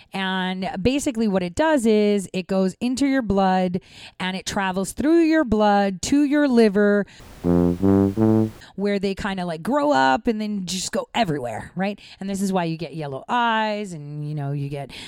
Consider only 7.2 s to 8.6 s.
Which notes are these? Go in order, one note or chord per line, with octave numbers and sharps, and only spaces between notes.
F2
G2
A2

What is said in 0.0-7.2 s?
And basically what it does is it goes into your blood and it travels through your blood to your liver